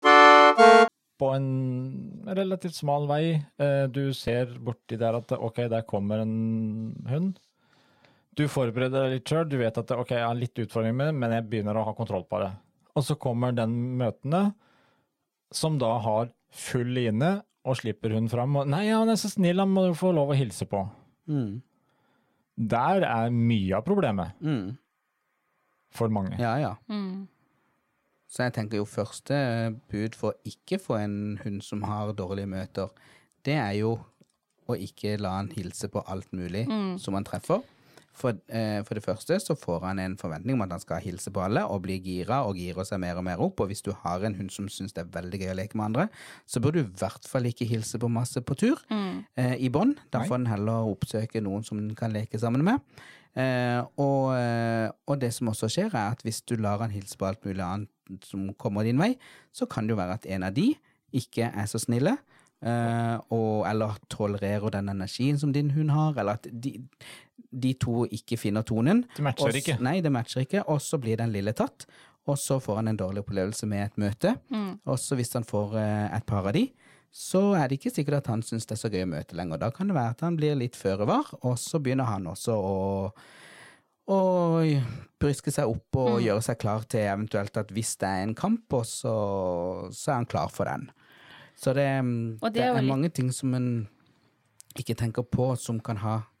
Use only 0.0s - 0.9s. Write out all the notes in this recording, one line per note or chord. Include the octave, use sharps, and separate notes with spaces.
D4 F#4 A4 D5 C6
A3 A#3 F5 C#6 F6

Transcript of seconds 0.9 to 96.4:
på en relativt smal vei. Eh, Du ser borti der at ok, der kommer en hund. Du forbereder deg litt sjøl, du vet at ok, jeg har litt utfordringer med det, men jeg begynner å ha kontroll på det. Og så kommer den møtende, som da har full line, og slipper hun fram. Og, 'Nei, han er så snill, han må du få lov å hilse på'. Mm. Der er mye av problemet Mm. for mange. Ja, ja. Så jeg tenker jo første bud for å ikke få en hund som har dårlige møter, det er jo å ikke la han hilse på alt mulig som han treffer. For, eh, for det første så får han en forventning om at han skal hilse på alle og bli gira og girer seg mer og mer opp. Og hvis du har en hund som syns det er veldig gøy å leke med andre, så bør du i hvert fall ikke hilse på masse på tur eh, i bånd. Da får en heller oppsøke noen som den kan leke sammen med. Eh, og, eh, og det som også skjer, er at hvis du lar han hilse på alt mulig annet som kommer din vei, så kan det jo være at en av de ikke er så snille. Eh, og, eller tolererer den energien som din hund har, eller at de, de to ikke finner tonen. Det matcher Også, ikke. Nei, det matcher ikke, og så blir den lille tatt. Og så får han en dårlig opplevelse med et møte. Og så hvis han får uh, et par av de, så er det ikke sikkert at han syns det er så gøy å møte lenger. Da kan det være at han blir litt føre var, og så begynner han også å og bryske seg opp og Mm. gjøre seg klar til eventuelt at hvis det er en kamp, så, så er han klar for den. Så det, det, det er litt- mange ting som en ikke tenker på, som kan ha